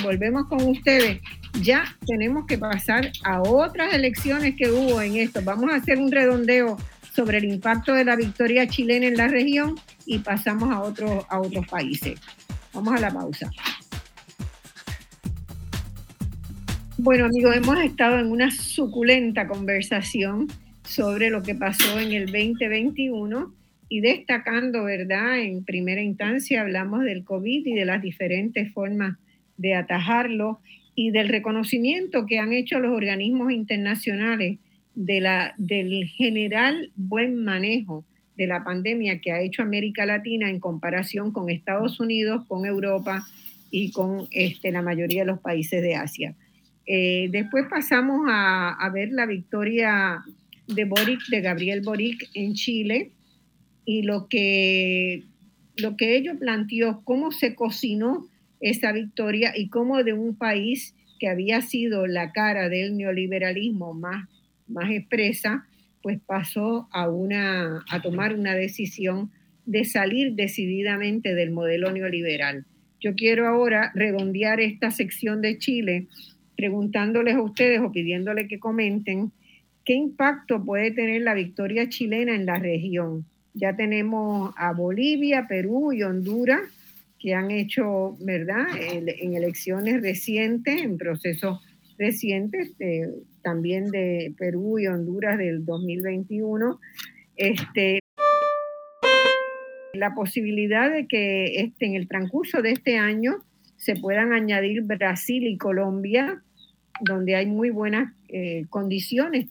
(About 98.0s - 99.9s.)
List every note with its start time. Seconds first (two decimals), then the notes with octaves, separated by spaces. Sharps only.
98.19 D5
99.03 C5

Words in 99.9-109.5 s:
la posibilidad de que este, en el transcurso de este año se puedan añadir Brasil y Colombia donde hay muy buenas eh, condiciones